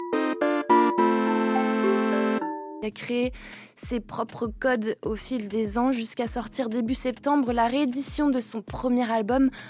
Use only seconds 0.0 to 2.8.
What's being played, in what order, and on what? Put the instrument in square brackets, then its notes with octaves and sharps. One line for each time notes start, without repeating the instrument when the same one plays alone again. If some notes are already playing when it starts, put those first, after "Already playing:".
Already playing: [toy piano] F4
[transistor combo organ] C4 D#4 [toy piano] A4
[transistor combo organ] D4 F4 [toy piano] D5
[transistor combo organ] A#3 D4 [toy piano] F4
[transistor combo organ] A3 C4 [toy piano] F4
[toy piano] D#4
G5
G4
D5
D#4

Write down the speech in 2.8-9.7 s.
a créé ses propres codes au fil des ans jusqu'à sortir début septembre la réédition de son premier album